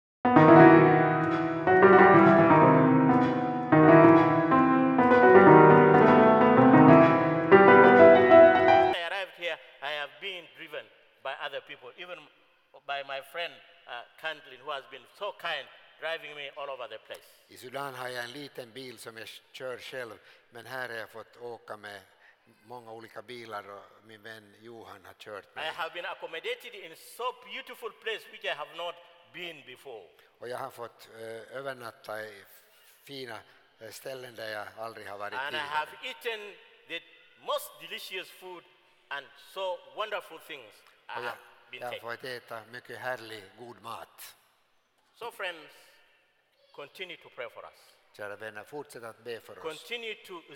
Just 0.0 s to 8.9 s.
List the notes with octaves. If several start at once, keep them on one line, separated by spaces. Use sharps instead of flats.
B3
D#3 D#4
E3 E4
F#4
E3 E4
F#3 F#4
G3 G4
F#4
G3 G4
E3 E4
E3 E4
E3 E4
D#3 D#4
C3 C4
B3
D#3 D#4
F#4
E3 E4
E3 E4
C4 C5
B3 B4
B3 B4
F#3 F#4
G3 G4
D#3 D#4
B3
B3
A3
B3
A3
B3
C3 C4
D#3 D#4
E3 E4
G3 G4
B3 B4
B3 B4
E4 E5
F#4 F#5
E4 E5
F#4 F#5
G5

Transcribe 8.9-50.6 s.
I arrived here, I have been driven by other people, even by my friend uh, Candlin, who has been so kind, driving me all over the place. I Sudan har jag en liten bil som jag kör själv, men här har jag fått åka med många olika bilar och min vän Johan har kört I mig. have been accommodated in so beautiful place which I have not been before. Och jag har fått eh, övernatta i fina eh, ställen där jag aldrig har varit And I tidigare. have eaten the most delicious food and so wonderful things I Och jag, have been jag har taken. fått äta mycket härlig, god mat. So friends, continue to pray for us. Kära vänner, fortsätt att be för oss Continue to